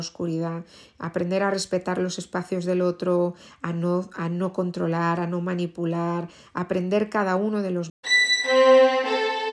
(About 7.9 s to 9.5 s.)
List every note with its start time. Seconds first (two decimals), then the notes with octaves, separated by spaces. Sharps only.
8.06 B6
8.47 C4
9.06 A4